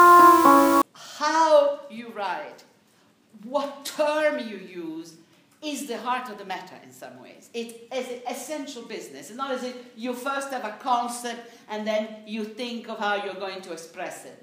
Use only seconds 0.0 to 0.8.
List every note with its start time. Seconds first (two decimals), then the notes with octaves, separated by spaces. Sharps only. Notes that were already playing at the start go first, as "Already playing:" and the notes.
Already playing: F4
0.19 E4
0.45 C#4